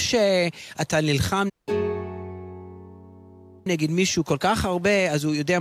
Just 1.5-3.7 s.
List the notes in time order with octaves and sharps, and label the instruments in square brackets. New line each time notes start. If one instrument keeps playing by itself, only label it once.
[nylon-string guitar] F#2 B2 A3 F#4 G#4 A5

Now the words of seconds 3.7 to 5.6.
נגד מישהו כל כך הרבה, אז הוא יודע